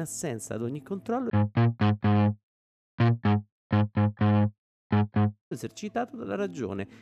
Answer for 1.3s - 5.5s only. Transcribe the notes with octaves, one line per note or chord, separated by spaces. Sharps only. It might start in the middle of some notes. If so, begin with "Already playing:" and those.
G#2
A#2
G#2
G#2
A#2
G#2
G#2
G#2
G#2
G#2
G#2